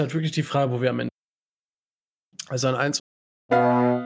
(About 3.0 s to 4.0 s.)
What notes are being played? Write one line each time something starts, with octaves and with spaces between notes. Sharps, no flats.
B2 B3 D#5 F5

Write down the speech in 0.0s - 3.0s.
halt wirklich die Frage, wo wir am Ende. Also an 1